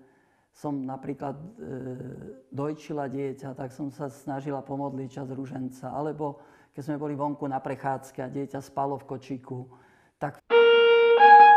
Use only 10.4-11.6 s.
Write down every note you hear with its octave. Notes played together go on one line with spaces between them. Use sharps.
A#4
G#5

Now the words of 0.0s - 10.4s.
som napríklad dojčila dieťa, tak som sa snažila pomodliť čas rúženca, alebo keď sme boli vonku na prechádzke a dieťa spalo v kočíku, tak